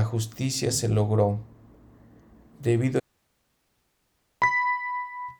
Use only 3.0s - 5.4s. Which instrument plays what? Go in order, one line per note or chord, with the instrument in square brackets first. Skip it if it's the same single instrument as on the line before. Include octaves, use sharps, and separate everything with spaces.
[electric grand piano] B5 B6